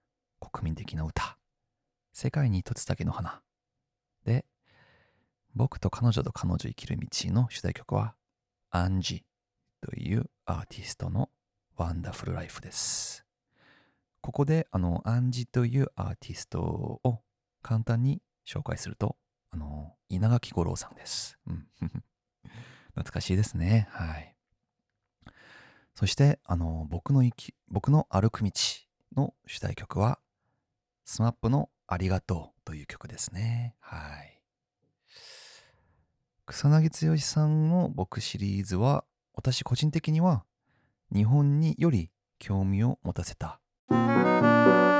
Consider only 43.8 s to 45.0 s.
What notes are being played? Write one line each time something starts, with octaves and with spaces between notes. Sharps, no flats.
A#2 C4
C#4
F#3 B3
D#4
A#2 D4
F#3 B3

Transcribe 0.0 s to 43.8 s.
国民的な歌、世界に一つだけの花。僕と彼女と彼女生きる道の主題曲は、アンジというアーティストのワンダフルライフです。ここで、あの、アンジというアーティストを簡単に紹介すると、あの、稲垣吾郎さんです。うん。懐かしいですね。はい。そして、あの、僕の生き、僕の歩く道の主題曲は、SMAPのありがとうという曲ですね。はい。草薙剛さんの僕シリーズは、私個人的には日本により興味を持たせた